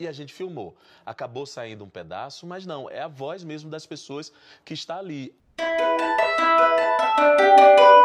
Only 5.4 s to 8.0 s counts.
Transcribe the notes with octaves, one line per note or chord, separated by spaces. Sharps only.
E4
B4
A5
E5
E4
B4
A5
E5
D4
G4
D4
B4